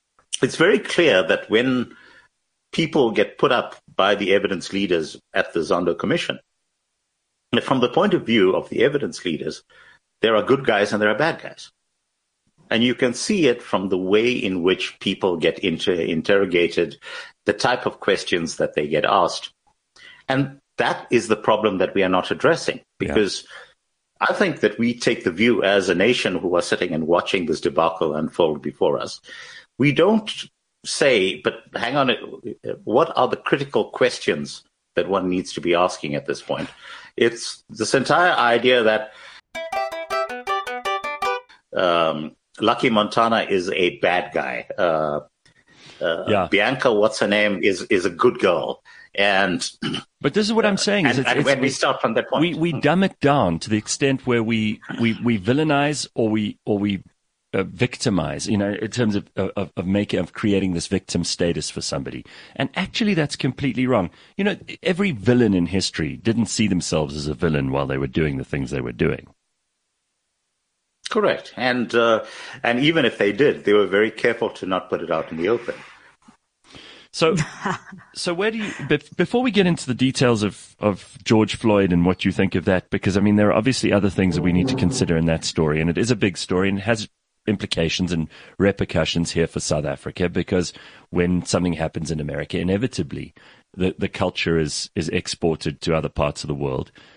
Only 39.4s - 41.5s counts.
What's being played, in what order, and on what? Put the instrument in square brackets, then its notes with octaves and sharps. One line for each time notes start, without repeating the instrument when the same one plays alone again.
[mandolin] E4
G4 E5
E4
G4 E5
B3
G4 D5
B3
G4 D5
D4
G4 B4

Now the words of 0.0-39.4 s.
It's very clear that when people get put up by the evidence leaders at the Zondo Commission, from the point of view of the evidence leaders, there are good guys and there are bad guys. And you can see it from the way in which people get inter- interrogated, the type of questions that they get asked. And that is the problem that we are not addressing because I think that we take the view as a nation who are sitting and watching this debacle unfold before us. We don't say, but hang on, what are the critical questions that one needs to be asking at this point? It's this entire idea that